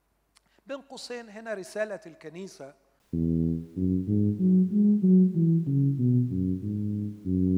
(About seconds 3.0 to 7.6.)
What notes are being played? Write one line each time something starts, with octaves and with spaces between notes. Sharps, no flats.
E2
F#2
G#2
F#3
G#3
F#3
E3
C#3
B2
F#2
G#2
F#2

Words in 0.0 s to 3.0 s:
بين قوسين هنا رسالة الكنيسة